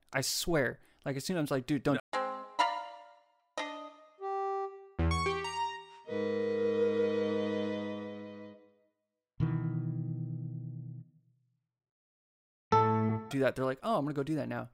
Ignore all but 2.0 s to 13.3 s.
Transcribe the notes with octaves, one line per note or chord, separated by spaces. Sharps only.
G#3 C4
D5 F5 A#5 B5
D4 D#5
G4
E2
C#6
G4
A#5
G#2 A#4 B4 D#5
B2 D#3 E3
A2 A3 A4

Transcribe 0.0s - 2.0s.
I swear. Like as soon as I'm like, dude, don't no.